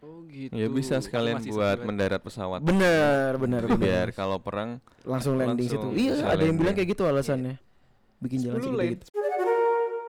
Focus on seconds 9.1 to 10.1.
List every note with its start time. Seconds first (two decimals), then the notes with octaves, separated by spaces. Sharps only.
9.15 G#4
9.22 D5
9.30 F#5
9.38 F#4
9.46 A#4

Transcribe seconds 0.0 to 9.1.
Oh gitu. ya bisa sekalian masih buat mendarat pesawat Bener, bener, Jadi bener. biar kalau perang langsung landing langsung situ. Iya, ada yang bilang landing. kayak gitu alasannya. Bikin jalan 10 segede lane, gitu.